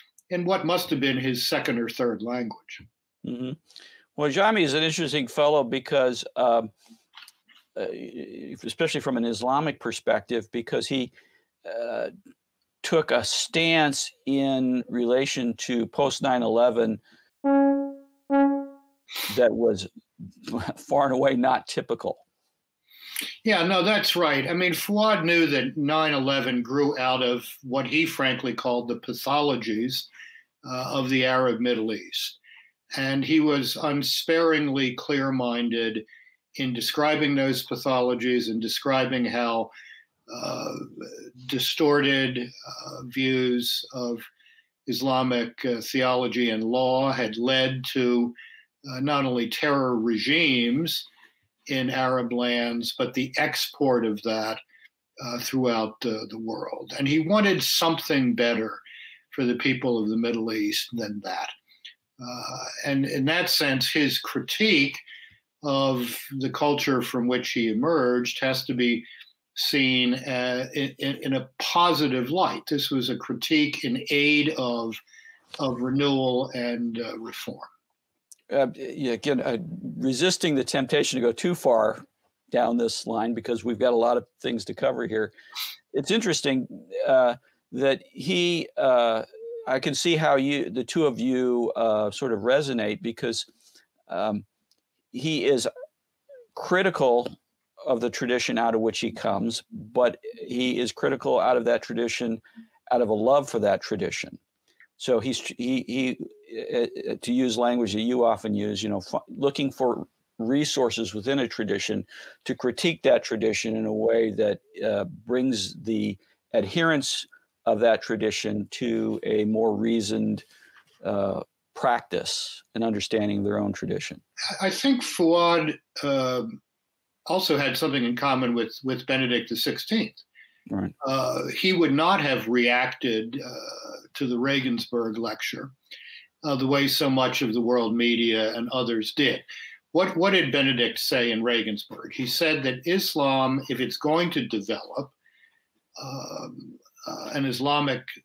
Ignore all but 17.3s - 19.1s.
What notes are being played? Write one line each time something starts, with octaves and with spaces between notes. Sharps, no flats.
C#4
C#4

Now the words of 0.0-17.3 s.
in what must have been his second or third language. Mm-hmm. Well, Jami is an interesting fellow because, um, uh, especially from an Islamic perspective, because he uh, took a stance in relation to post 9 11